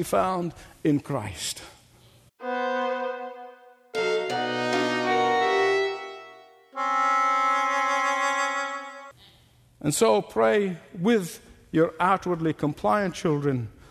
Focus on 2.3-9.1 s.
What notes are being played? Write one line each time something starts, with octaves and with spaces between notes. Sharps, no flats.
B3 C5
F#3 D#4 A4 F5
B2 D#4 D5 F#5
D4 F4
F#4 A#4
G4 E5
C4 C#4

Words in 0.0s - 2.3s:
found in Christ.